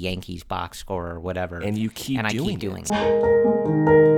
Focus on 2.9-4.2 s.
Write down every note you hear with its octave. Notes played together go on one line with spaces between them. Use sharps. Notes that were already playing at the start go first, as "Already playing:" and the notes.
Already playing: G#3
A#4
A#4
G#3
D#3
A#4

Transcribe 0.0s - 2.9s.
Yankees box score or whatever. And you keep and I doing keep doing it.